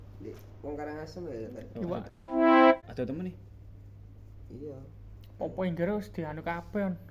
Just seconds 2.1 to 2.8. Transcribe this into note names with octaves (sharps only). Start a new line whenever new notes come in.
C4 E4